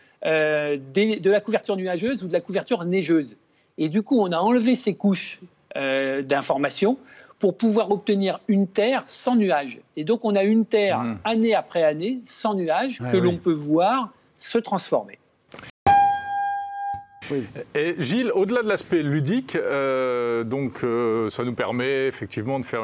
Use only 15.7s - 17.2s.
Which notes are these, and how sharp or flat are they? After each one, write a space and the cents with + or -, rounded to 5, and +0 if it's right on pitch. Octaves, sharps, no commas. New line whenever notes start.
G5 +40